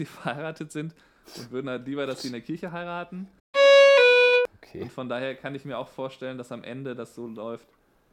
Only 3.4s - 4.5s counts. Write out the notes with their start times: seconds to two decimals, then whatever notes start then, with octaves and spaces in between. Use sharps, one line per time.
3.55 C#5
3.97 B4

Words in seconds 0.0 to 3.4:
verheiratet sind und würden halt lieber, dass sie in der Kirche heiraten.